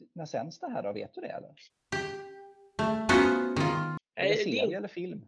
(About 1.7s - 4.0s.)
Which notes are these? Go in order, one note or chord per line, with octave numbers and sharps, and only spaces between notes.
G4
A3
B3 C#4 D#4 F4 F#4 C5
D#3 F4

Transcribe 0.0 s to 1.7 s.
när sänds det här då? Vet du det? Eller?